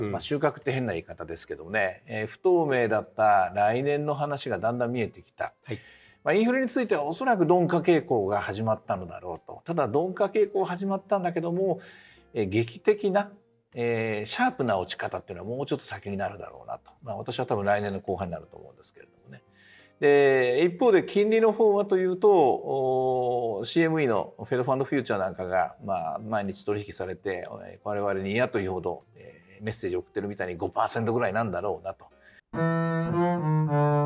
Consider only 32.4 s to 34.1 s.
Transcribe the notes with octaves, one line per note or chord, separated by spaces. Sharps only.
E3
F3
D#3
D3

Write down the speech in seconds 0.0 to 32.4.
うん、まあ、収穫って変な言い方ですけどもね、えー、不透明だった来年の話がだんだん見えてきた。はいまあ、インフレについてはおそらく鈍化傾向が始まったのだろうと。ただ鈍化傾向始まったんだけども、えー、劇的な、えー、シャープな落ち方っていうのはもうちょっと先になるだろうなと。まあ私は多分来年の後半になると思うんですけれどもね。で、一方で金利の方はというと、CME のフェドファンドフューチャーなんかが、まあ、毎日取引されて、我々に嫌というほど、えー、メッセージを送ってるみたいに5%ぐらいなんだろうなと。